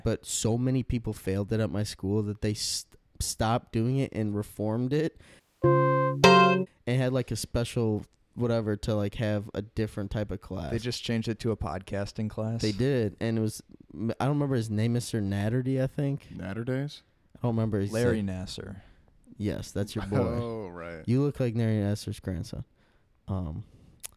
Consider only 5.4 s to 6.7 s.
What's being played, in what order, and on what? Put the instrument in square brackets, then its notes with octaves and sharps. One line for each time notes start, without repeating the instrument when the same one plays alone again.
[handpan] C#3 [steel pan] F4 [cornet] C5
[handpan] F#3 [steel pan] G4 A4 A#5 [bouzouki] C5 [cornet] F5